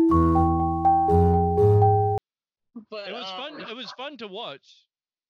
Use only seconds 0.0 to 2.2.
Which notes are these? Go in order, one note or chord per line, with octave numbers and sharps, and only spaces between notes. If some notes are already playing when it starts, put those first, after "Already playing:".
Already playing: E4
E2 C#6
G5
G5
G5
F2 G#4
G5
G#2 G#4
G5